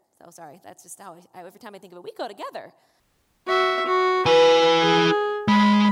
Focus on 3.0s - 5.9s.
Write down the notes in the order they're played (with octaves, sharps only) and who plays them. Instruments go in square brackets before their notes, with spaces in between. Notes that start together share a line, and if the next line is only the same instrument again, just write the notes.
[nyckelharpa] F#4 E5
F#4
[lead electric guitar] E4 G#5 [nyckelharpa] B4
[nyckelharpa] G#4
[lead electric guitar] G#3 [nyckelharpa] B5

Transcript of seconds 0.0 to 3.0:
So sorry, that's just how I, every time I think of it, we go together.